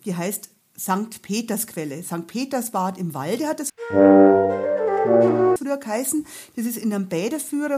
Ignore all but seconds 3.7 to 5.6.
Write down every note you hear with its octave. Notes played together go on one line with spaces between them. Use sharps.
A#4
G2
C5
D5
A4
G4
A4
A#2 F#4
F#4
D#4
F#4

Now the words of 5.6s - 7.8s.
früher geheißen. Das ist in einem Bäderführer